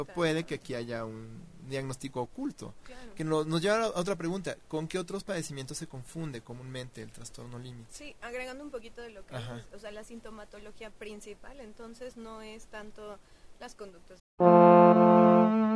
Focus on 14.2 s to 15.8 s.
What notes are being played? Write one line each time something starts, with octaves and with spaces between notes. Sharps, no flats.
F3 A3
F3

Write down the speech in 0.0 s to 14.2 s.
Puede que aquí haya un diagnóstico oculto. Que nos, nos lleva a otra pregunta. ¿Con qué otros padecimientos se confunde comúnmente el trastorno límite? Sí, agregando un poquito de lo que es, o sea, la sintomatología principal, entonces no es tanto las conductas